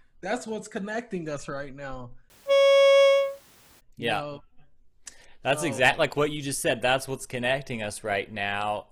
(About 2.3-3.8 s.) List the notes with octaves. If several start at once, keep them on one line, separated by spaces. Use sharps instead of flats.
C#5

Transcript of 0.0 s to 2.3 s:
that's what's connecting us right now.